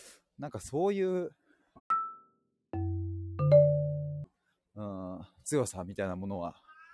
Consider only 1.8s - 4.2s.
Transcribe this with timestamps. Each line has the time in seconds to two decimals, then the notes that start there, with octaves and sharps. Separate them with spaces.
1.90 E6
2.73 F#2
3.39 D3
3.52 D5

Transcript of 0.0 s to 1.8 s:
なんかそういう、